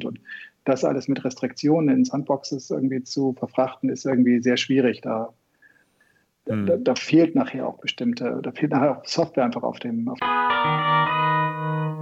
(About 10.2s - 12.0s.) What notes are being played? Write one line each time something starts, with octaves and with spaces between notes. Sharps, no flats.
B3 G#4 B4
A#4 D5
D#3
A#4 D5
D#3 B4 D#5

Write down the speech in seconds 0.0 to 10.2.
Und das alles mit Restriktionen in Sandboxes irgendwie zu verfrachten, ist irgendwie sehr schwierig. Da, Hm. da, da fehlt nachher auch bestimmte, da fehlt nachher auch Software einfach auf dem, auf